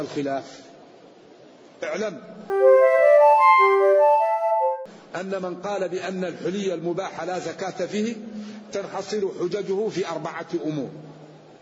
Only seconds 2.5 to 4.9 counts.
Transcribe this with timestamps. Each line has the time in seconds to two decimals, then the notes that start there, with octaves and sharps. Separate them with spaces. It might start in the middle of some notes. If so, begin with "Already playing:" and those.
Already playing: G4
2.60 C5
2.80 E5
2.99 D5
3.18 A5
3.38 C6
3.59 G4
3.79 D5
3.98 A5
4.18 E5
4.37 A5
4.58 C5